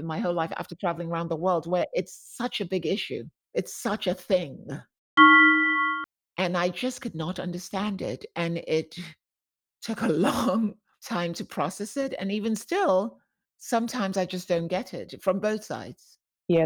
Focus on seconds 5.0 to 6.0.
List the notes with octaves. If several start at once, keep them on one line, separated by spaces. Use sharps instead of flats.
D#4 C#6 F6 B6 G7